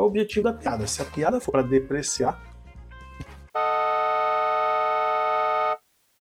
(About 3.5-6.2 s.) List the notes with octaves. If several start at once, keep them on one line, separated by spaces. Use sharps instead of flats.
A4 D#5 F#5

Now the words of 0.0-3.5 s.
o objetivo da piada. Se a piada for para depreciar,